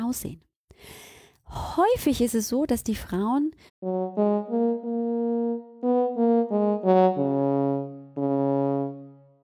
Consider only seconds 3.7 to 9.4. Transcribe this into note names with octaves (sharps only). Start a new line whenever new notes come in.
F#3
G#3
A#3
A#3
B3
A#3
G#3
F#3
C#3
C#3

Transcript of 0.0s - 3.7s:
aussehen. Häufig ist es so, dass die Frauen